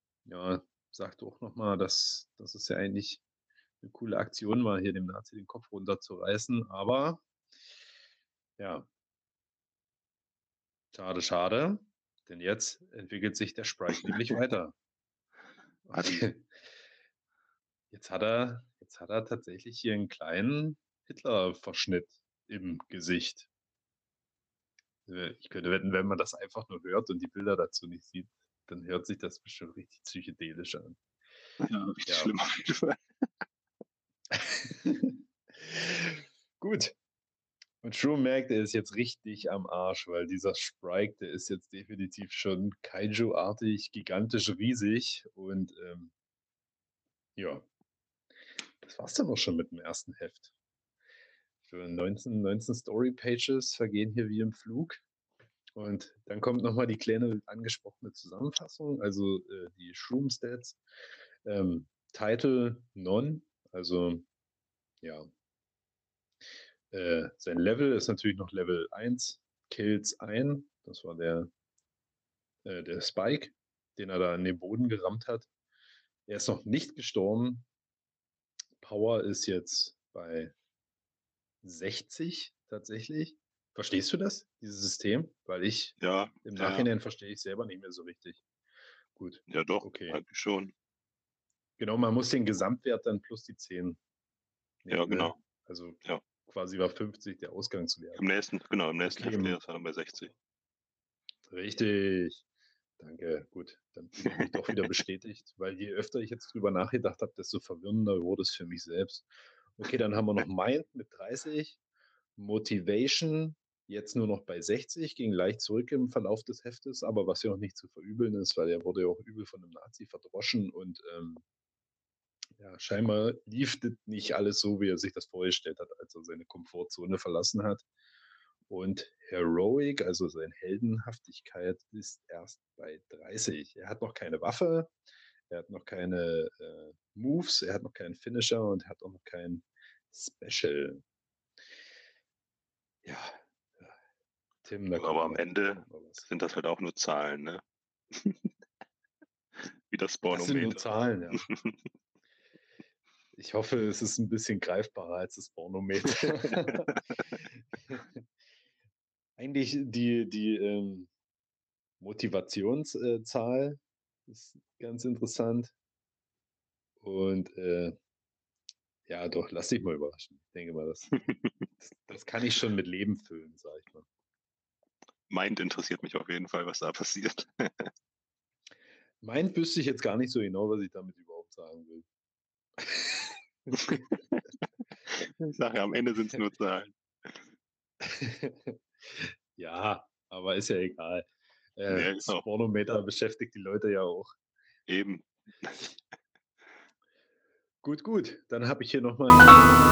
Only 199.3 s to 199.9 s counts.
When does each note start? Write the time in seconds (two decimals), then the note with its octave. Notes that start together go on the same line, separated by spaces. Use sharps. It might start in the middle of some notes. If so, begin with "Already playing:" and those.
Already playing: E2 D#3 B5 D#6
199.40 F#6
199.48 C#6 E6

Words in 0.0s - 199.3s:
ja, sagt auch nochmal, dass, dass es ja eigentlich eine coole Aktion war, hier dem Nazi den Kopf runterzureißen. Aber ja, schade, schade. Denn jetzt entwickelt sich der Sprite nämlich weiter. Jetzt hat er, jetzt hat er tatsächlich hier einen kleinen Hitler-Verschnitt im Gesicht. Äh, ich könnte wetten, wenn man das einfach nur hört und die Bilder dazu nicht sieht, dann hört sich das bestimmt richtig psychedelisch an. Ja, richtig ja. schlimm auf jeden Fall. Gut. Und Shrew merkt, er ist jetzt richtig am Arsch, weil dieser Sprite, der ist jetzt definitiv schon Kaiju-artig, gigantisch riesig. Und ähm, ja, das war's dann auch schon mit dem ersten Heft. Für 19, 19 Story-Pages vergehen hier wie im Flug. Und dann kommt nochmal die kleine angesprochene Zusammenfassung, also äh, die Shroom-Stats. Ähm, Title Non, also ja. Äh, sein Level ist natürlich noch Level 1, Kills ein, das war der, äh, der Spike, den er da in den Boden gerammt hat. Er ist noch nicht gestorben. Power ist jetzt bei 60 tatsächlich. Verstehst du das, dieses System? Weil ich ja, im Nachhinein ja. verstehe ich selber nicht mehr so richtig. Gut. Ja, doch, okay. eigentlich schon. Genau, man muss den Gesamtwert dann plus die 10. Nehmen, ja, ne? genau. Also ja. Quasi war 50 der Ausgangswert. Im nächsten, genau, im nächsten okay. Ist er bei 60. Richtig. Danke, gut. Dann bin ich doch wieder bestätigt, weil je öfter ich jetzt drüber nachgedacht habe, desto verwirrender wurde es für mich selbst. Okay, dann haben wir noch Mind mit 30, Motivation jetzt nur noch bei 60, ging leicht zurück im Verlauf des Heftes, aber was ja auch nicht zu verübeln ist, weil er wurde ja auch übel von einem Nazi verdroschen und ähm, ja, scheinbar lief das nicht alles so, wie er sich das vorgestellt hat, als er seine Komfortzone verlassen hat. Und Heroic, also seine Heldenhaftigkeit, ist erst bei 30. Er hat noch keine Waffe, er hat noch keine äh, Moves, er hat noch keinen Finisher und er hat auch noch kein Special. Ja, Tim, aber am Ende sind das halt auch nur Zahlen, ne? Wie das Spornometer. Das sind nur Zahlen, ja. Ich hoffe, es ist ein bisschen greifbarer als das Pornometer. Eigentlich die, die ähm, Motivationszahl ist ganz interessant. Und äh, ja, doch, lass dich mal überraschen. Ich denke mal, das, das, das kann ich schon mit Leben füllen, sag ich mal. Mind interessiert mich auf jeden Fall, was da passiert. Mind wüsste ich jetzt gar nicht so genau, was ich damit überhaupt sagen will. Ich sage ja, am Ende sind es nur Zahlen. ja, aber ist ja egal. Äh, ja, genau. Spornometer beschäftigt die Leute ja auch. Eben. Gut, gut. Dann habe ich hier nochmal